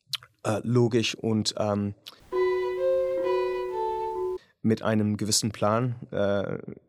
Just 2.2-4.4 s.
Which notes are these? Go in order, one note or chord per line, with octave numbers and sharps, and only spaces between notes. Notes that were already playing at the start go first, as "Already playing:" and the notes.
F#4 B4
C5
F4
F#4 B4
A4
F#4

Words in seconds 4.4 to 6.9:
mit einem gewissen Plan äh,